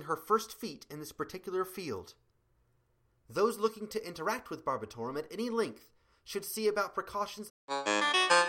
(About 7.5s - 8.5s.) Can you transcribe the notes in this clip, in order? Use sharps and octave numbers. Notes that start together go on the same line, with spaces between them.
C#3
G#2
D4
F#4
F3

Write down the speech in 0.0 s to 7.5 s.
her first feat in this particular field. Those looking to interact with Barbatorum at any length should see about precautions